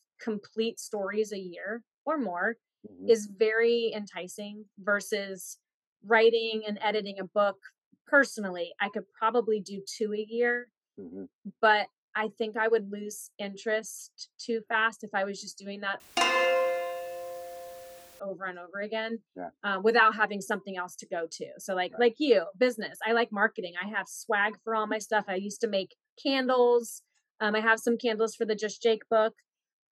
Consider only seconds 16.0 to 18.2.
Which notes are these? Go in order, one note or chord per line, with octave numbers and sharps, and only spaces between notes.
F4 C5